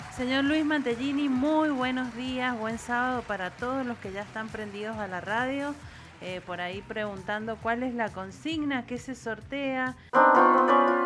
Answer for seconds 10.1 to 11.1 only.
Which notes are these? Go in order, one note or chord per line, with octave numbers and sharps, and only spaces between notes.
B3 C4 D4 D#4
B3 F4 G5 C#6
B3 C4
C#4 B4 D5
F4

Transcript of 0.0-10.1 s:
Señor Luis Mantellini, muy buenos días, buen sábado para todos los que ya están prendidos a la radio. Eh, por ahí preguntando cuál es la consigna, qué se sortea.